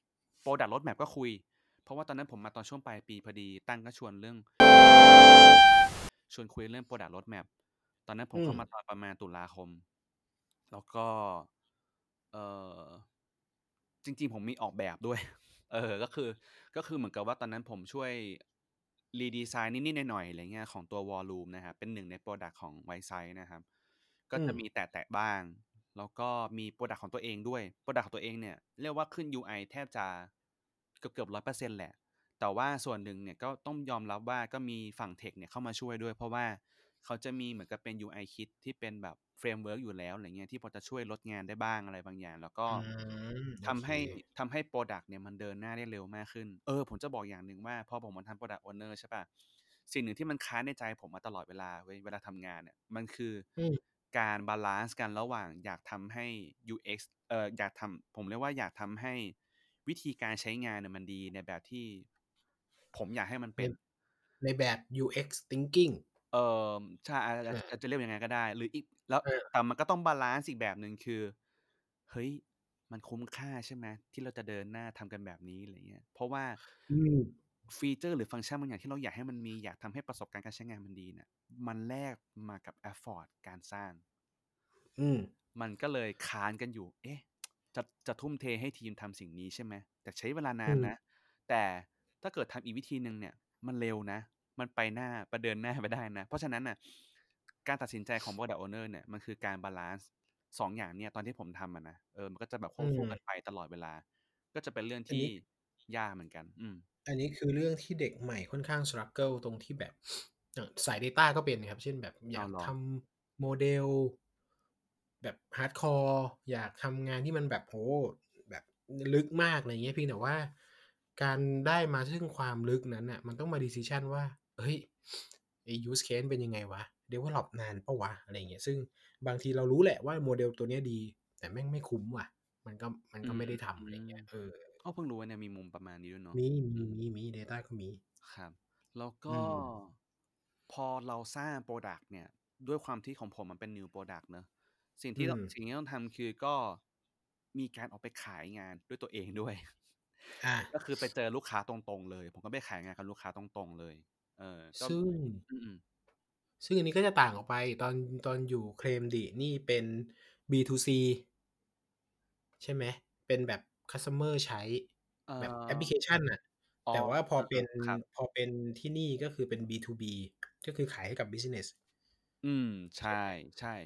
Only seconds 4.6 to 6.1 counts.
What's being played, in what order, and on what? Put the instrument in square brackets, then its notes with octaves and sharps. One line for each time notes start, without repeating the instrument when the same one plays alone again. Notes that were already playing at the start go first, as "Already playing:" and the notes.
Already playing: [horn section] G2 D3 A3 C4 G5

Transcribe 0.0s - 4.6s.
Product Roadmap ก็คุย เพราะว่าตอนนั้นผมมาตอนช่วงปลายปีพอดี ตั้งก็ชวนเรื่อง